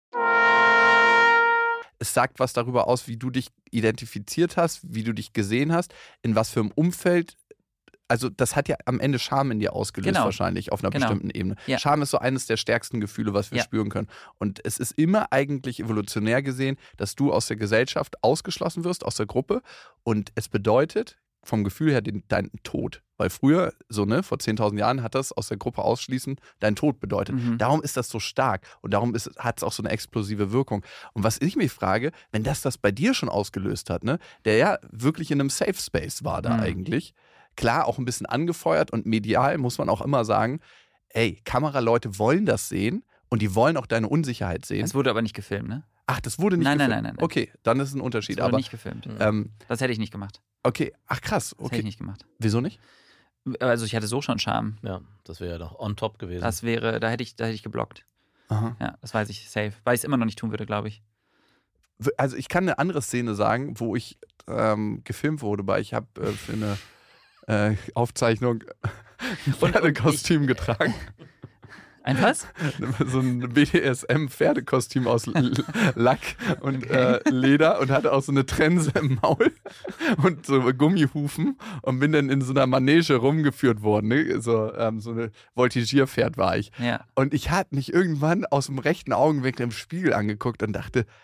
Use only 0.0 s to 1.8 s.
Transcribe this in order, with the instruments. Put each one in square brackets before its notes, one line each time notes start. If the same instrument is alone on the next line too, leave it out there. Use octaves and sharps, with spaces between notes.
[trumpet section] A3 C4 F4 A#4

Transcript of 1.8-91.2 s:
Es sagt was darüber aus, wie du dich identifiziert hast, wie du dich gesehen hast, in was für einem Umfeld also das hat ja am Ende Scham in dir ausgelöst Genau. wahrscheinlich auf einer Genau. bestimmten Ebene. Ja. Scham ist so eines der stärksten Gefühle, was wir Ja. spüren können. Und es ist immer eigentlich evolutionär gesehen, dass du aus der Gesellschaft ausgeschlossen wirst, aus der Gruppe. Und es bedeutet vom Gefühl her den, deinen Tod. Weil früher, so ne, vor 10.000 Jahren hat das aus der Gruppe ausschließen dein Tod bedeutet. Mhm. Darum ist das so stark und darum hat es auch so eine explosive Wirkung. Und was ich mich frage, wenn das das bei dir schon ausgelöst hat, ne, der ja wirklich in einem Safe Space war da Mhm. eigentlich, klar auch ein bisschen angefeuert und medial muss man auch immer sagen, ey, Kameraleute wollen das sehen und die wollen auch deine Unsicherheit sehen. Es wurde aber nicht gefilmt, ne? Ach, das wurde nicht Nein, nein, gefilmt. nein, nein, nein. Okay, dann ist ein Unterschied. wurde Aber nicht gefilmt. ähm, Das hätte ich nicht gemacht. okay, ach krass, Das hätte ich okay. nicht gemacht. Wieso nicht? Also ich hatte so schon Scham. Ja, das wäre ja doch on top gewesen. Das wäre, da hätte ich, da hätte ich geblockt. Aha. Ja, das weiß ich safe. Weil ich es immer noch nicht tun würde, glaube ich. Also ich kann eine andere Szene sagen, wo ich ähm, gefilmt wurde, weil ich habe äh, für eine äh, Aufzeichnung ein Pferdekostüm getragen. Ein was? so ein BDSM-Pferdekostüm aus Lack und äh, Leder und hatte auch so eine Trense im Maul und so Gummihufen und bin dann in so einer Manege rumgeführt worden. Ne? So, ähm, so eine Voltigierpferd war ich. Ja. Und ich hatte mich irgendwann aus dem rechten Augenwinkel im Spiegel angeguckt und dachte,